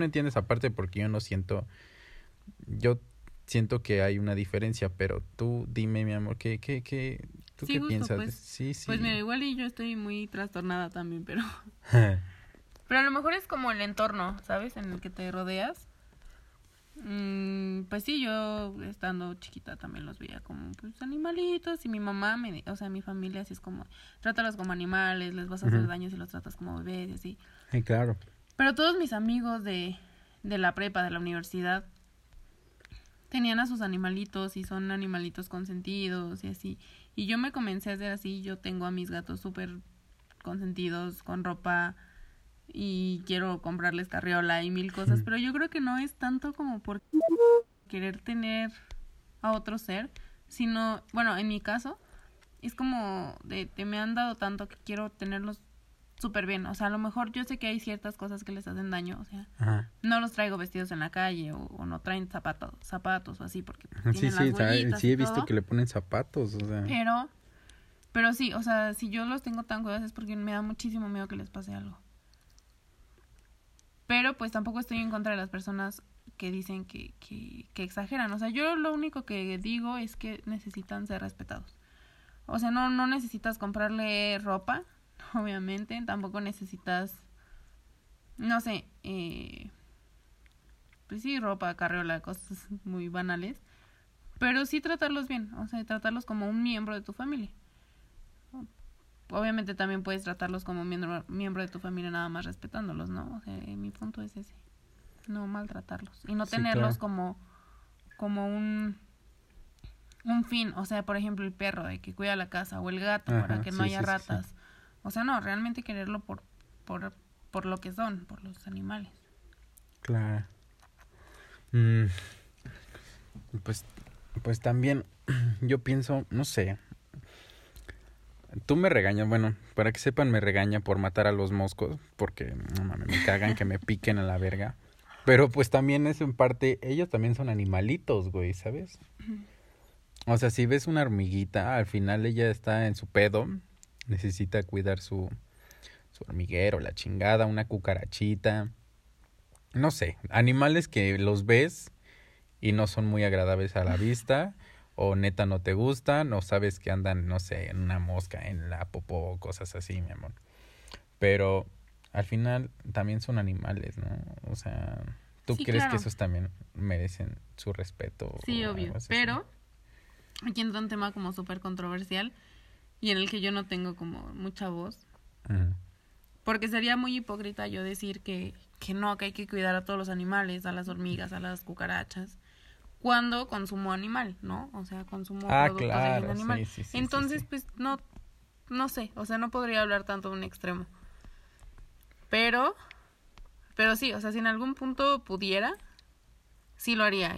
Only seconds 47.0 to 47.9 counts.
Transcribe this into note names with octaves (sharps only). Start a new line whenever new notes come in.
D#4
E5
E4
A#4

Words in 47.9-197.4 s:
querer tener a otro ser, sino, bueno, en mi caso, es como de, me han dado tanto que quiero tenerlos súper bien, o sea, a lo mejor yo sé que hay ciertas cosas que les hacen daño, o sea, no los traigo vestidos en la calle o, no traen zapatos, zapatos o así porque sí, sí, sí he visto que le ponen zapatos, o sea. Pero, pero sí, o sea, si yo los tengo tan cuidados es porque me da muchísimo miedo que les pase algo. Pero pues tampoco estoy en contra de las personas que dicen que, que, exageran. O sea, yo lo único que digo es que necesitan ser respetados. O sea, no, no necesitas comprarle ropa, obviamente. Tampoco necesitas, no sé, eh, pues sí, ropa, carriola, cosas muy banales. Pero sí tratarlos bien, o sea, tratarlos como un miembro de tu familia obviamente también puedes tratarlos como miembro, miembro de tu familia nada más respetándolos, ¿no? O sea, mi punto es ese. No maltratarlos. Y no tenerlos como, como un, un fin. O sea, por ejemplo, el perro de que cuida la casa o el gato para que no haya ratas. O sea, no, realmente quererlo por, por, por lo que son, por los animales. Claro. Mm. Pues, pues también yo pienso, no sé, Tú me regañas, bueno, para que sepan, me regaña por matar a los moscos, porque no mames, me cagan que me piquen a la verga. Pero pues también es en parte, ellos también son animalitos, güey, ¿sabes? O sea, si ves una hormiguita, al final ella está en su pedo, necesita cuidar su, su hormiguero, la chingada, una cucarachita. No sé, animales que los ves y no son muy agradables a la vista o neta no te gustan o sabes que andan, no sé, en una mosca, en la popó, cosas así, mi amor. Pero al final también son animales, ¿no? O sea, ¿tú crees que esos también merecen su respeto? Sí, obvio, pero aquí entra un tema como súper controversial y en el que yo no tengo como mucha voz. Porque sería muy hipócrita yo decir que, que no, que hay que cuidar a todos los animales, a las hormigas, a las cucarachas, cuando consumo animal, ¿no? O sea, consumo Ah, productos de claro, origen animal. sí, sí, Entonces, sí. pues no, no sé, o sea, no podría hablar tanto de un extremo. Pero, pero sí, o sea, si en algún punto pudiera, sí lo haría